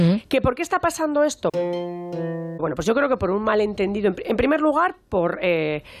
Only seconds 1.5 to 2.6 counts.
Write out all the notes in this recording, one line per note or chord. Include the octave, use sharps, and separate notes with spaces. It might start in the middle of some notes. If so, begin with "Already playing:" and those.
F3
C6
E3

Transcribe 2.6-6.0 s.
Bueno, pues yo creo que por un malentendido, en primer lugar, por, eh,